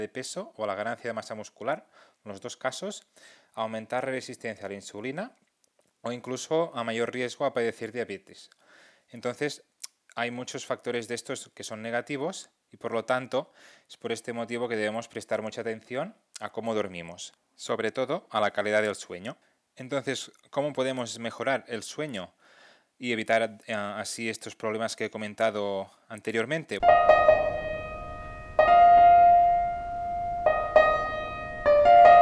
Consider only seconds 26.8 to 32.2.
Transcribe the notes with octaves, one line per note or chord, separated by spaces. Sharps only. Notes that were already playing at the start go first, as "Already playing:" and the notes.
F5
D#5
D#5
D#5
D#5
F5
F5
D#5
D#5
D5
F5
D#5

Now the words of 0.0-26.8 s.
de peso o a la ganancia de masa muscular, en los dos casos, aumentar la resistencia a la insulina o incluso a mayor riesgo a padecer diabetes. Entonces, hay muchos factores de estos que son negativos y por lo tanto es por este motivo que debemos prestar mucha atención a cómo dormimos, sobre todo a la calidad del sueño. Entonces, ¿cómo podemos mejorar el sueño? Y evitar eh, así estos problemas que he comentado anteriormente?